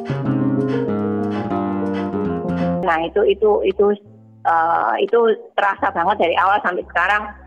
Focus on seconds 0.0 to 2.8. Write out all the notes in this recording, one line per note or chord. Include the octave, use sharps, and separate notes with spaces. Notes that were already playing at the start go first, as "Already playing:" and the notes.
Already playing: A#3 G4
C#3 C#4
G#2 C3
C#4
C#3
A#4
G#2 D#4
A#4
A#3
A#2
G#2
G2 F4
A#3
A#4
F4
G2 G#3
F2 F4
F2 F3
F3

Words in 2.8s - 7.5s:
Nah itu itu itu uh, itu terasa banget dari awal sampai sekarang